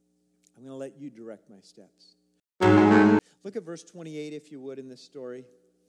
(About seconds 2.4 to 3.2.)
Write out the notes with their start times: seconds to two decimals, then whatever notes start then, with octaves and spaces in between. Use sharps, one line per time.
2.61 G#2 F#3
2.77 G#3
2.91 A3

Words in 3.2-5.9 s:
Look at verse 28, if you would, in this story.